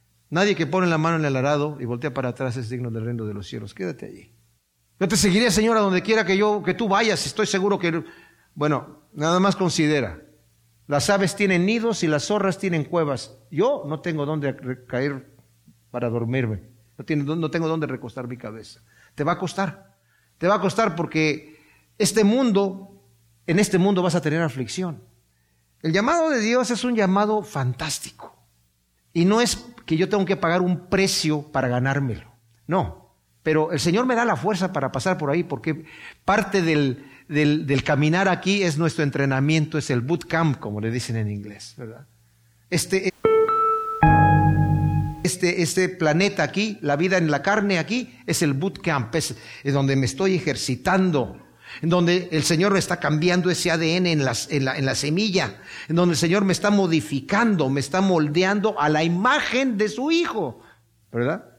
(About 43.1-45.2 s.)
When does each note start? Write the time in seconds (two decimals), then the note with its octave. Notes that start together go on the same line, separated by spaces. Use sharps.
43.25 A4
43.48 E6
44.03 G1 D#3 G#5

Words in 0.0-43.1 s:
Nadie que pone la mano en el arado y voltea para atrás es digno del reino de los cielos. Quédate allí. Yo te seguiré, Señor, a donde quiera que yo, que tú vayas. Estoy seguro que, bueno, nada más considera. Las aves tienen nidos y las zorras tienen cuevas. Yo no tengo dónde caer para dormirme. No, no tengo dónde recostar mi cabeza. Te va a costar. Te va a costar porque este mundo en este mundo vas a tener aflicción. El llamado de Dios es un llamado fantástico. Y no es que yo tengo que pagar un precio para ganármelo. No. Pero el Señor me da la fuerza para pasar por ahí, porque parte del, del, caminar aquí es nuestro entrenamiento, es el boot camp, como le dicen en inglés. Este,